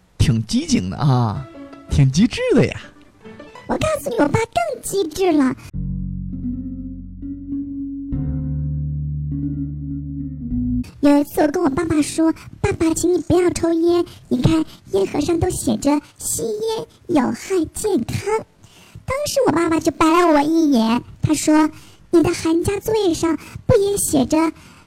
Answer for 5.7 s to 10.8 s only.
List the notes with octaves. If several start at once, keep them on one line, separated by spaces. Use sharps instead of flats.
F#1 F#2 C#3
C4
B3
C4
C#4
C#4
D2 D3 C4
C#4
D4
C#4
C#4
C4
A#3
A1 A2 B3